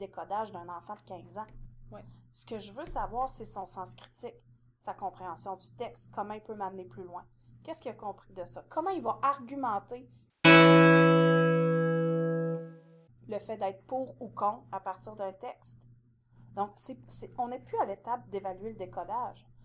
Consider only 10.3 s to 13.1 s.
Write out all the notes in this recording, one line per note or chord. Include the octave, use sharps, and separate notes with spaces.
E3 C#4 E4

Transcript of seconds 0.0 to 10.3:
décodage d'un enfant de 15 ans. Ce que je veux savoir, c'est son sens critique, sa compréhension du texte, comment il peut m'amener plus loin. Qu'est-ce qu'il a compris de ça? Comment il va argumenter